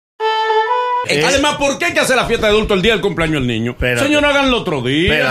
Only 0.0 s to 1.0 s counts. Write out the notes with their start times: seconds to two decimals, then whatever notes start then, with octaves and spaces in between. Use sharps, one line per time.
0.21 A4
0.67 B4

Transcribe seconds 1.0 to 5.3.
Eh, eh, Además, ¿por qué hay que hacer la fiesta de adultos el día del cumpleaños del niño? Espérate. Señor, háganlo otro día.